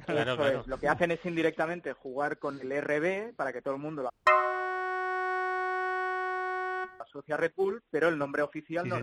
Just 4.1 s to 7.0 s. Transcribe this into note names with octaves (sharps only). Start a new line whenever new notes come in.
F#4 D#5 C6 E6